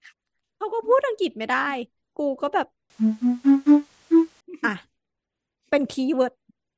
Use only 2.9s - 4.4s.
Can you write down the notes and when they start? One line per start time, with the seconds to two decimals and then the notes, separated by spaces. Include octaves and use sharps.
3.00 A3
3.22 B3
3.45 C#4
3.67 D4
4.11 E4